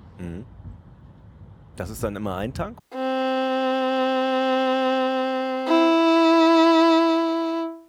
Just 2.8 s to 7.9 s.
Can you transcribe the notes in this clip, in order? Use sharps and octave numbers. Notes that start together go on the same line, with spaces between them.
C4
E4